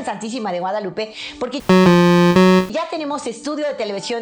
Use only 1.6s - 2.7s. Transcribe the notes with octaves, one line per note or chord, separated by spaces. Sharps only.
F#3
F3
F#3